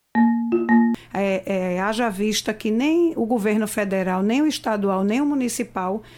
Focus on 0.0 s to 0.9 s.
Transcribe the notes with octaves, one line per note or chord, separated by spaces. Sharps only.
A#3
F4
A#3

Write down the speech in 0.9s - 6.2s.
é, é, haja vista que nem o governo federal, nem o estadual, nem o municipal